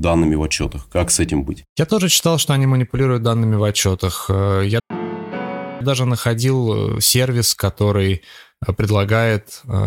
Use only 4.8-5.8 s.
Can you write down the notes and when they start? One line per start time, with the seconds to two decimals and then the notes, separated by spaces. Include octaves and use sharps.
4.90 G#2 F3 A3
5.32 C#3 F#3 B3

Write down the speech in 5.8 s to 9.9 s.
даже находил э, сервис, который э, предлагает